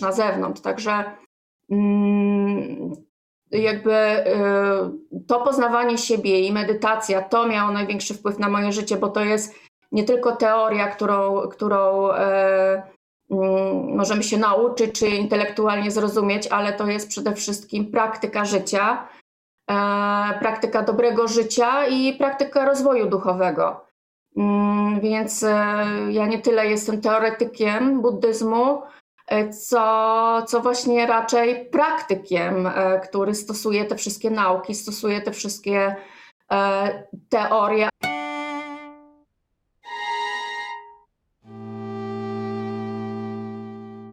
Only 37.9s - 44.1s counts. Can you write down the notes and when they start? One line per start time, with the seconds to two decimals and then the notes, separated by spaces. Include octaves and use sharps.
38.03 D4 F#5
39.88 G#4 A#5 B5 A#6 C7
41.47 A2 G4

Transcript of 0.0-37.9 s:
na zewnątrz. Także mm, jakby e, to poznawanie siebie i medytacja, to miało największy wpływ na moje życie, bo to jest nie tylko teoria, którą, którą możemy się nauczyć czy intelektualnie zrozumieć, ale to jest przede wszystkim praktyka życia, e, praktyka dobrego życia i praktyka rozwoju duchowego. Mm, więc e, ja nie tyle jestem teoretykiem buddyzmu, e, co, co właśnie raczej praktykiem, który stosuje te wszystkie nauki, stosuje te wszystkie teorię,